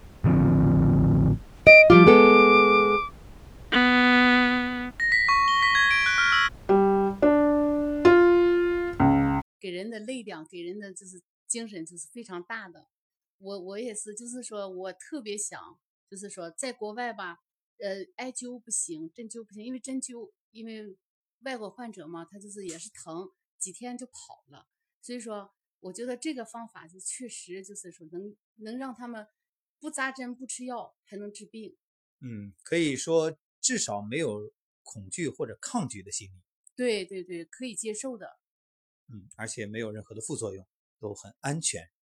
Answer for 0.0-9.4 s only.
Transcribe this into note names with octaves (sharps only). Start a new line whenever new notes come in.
A1 D3 F3 C4
D#5 D7
F3 G3 F4 D6
G#3 B3 A4
B3
A#6
B6
C#6
G7
B6
G#6
D7
F#6
F6
E6
G3
D4
F4
C#2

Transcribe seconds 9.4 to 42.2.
给人的力量，给人的就是精神，就是非常大的。我我也是，就是说我特别想，就是说在国外吧，呃，艾灸不行，针灸不行，因为针灸，因为外国患者嘛，他就是也是疼，几天就跑了。所以说，我觉得这个方法就确实就是说能能让他们不扎针不吃药还能治病。嗯，可以说至少没有恐惧或者抗拒的心理。对对对，可以接受的。嗯，而且没有任何的副作用，都很安全。